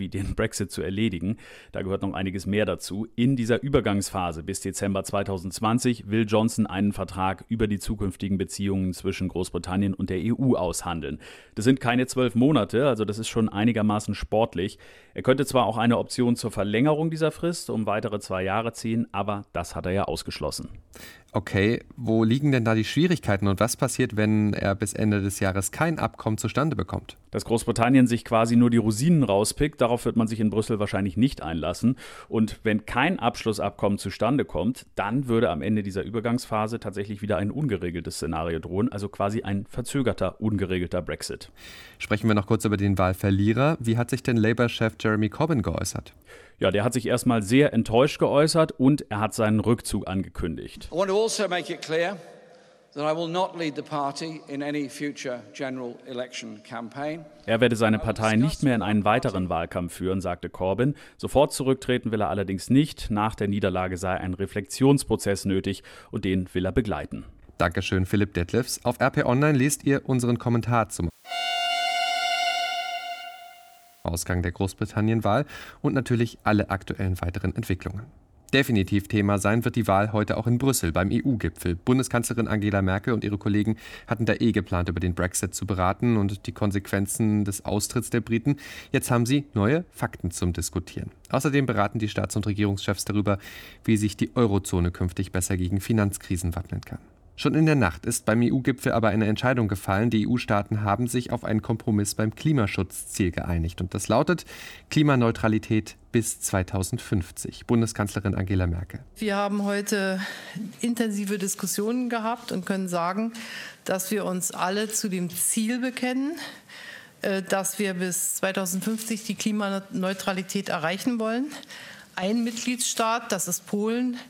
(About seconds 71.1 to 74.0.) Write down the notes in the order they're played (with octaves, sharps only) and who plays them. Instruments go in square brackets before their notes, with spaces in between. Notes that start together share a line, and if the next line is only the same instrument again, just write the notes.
[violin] F5 F#5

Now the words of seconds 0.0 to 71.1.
wie den Brexit zu erledigen. Da gehört noch einiges mehr dazu. In dieser Übergangsphase bis Dezember 2020 will Johnson einen Vertrag über die zukünftigen Beziehungen zwischen Großbritannien und der EU aushandeln. Das sind keine zwölf Monate, also das ist schon einigermaßen sportlich. Er könnte zwar auch eine Option zur Verlängerung dieser Frist um weitere zwei Jahre ziehen, aber das hat er ja ausgeschlossen. Okay, wo liegen denn da die Schwierigkeiten und was passiert, wenn er bis Ende des Jahres kein Abkommen zustande bekommt? Dass Großbritannien sich quasi nur die Rosinen rauspickt, darauf wird man sich in Brüssel wahrscheinlich nicht einlassen. Und wenn kein Abschlussabkommen zustande kommt, dann würde am Ende dieser Übergangsphase tatsächlich wieder ein ungeregeltes Szenario drohen, also quasi ein verzögerter, ungeregelter Brexit. Sprechen wir noch kurz über den Wahlverlierer. Wie hat sich denn Labour-Chef Jeremy Corbyn geäußert? Ja, der hat sich erstmal sehr enttäuscht geäußert und er hat seinen Rückzug angekündigt. I want to also make it clear er werde seine Partei nicht mehr in einen weiteren Wahlkampf führen, sagte Corbyn. Sofort zurücktreten will er allerdings nicht. Nach der Niederlage sei ein Reflexionsprozess nötig und den will er begleiten. Dankeschön, Philipp Detlefs. Auf RP Online lest ihr unseren Kommentar zum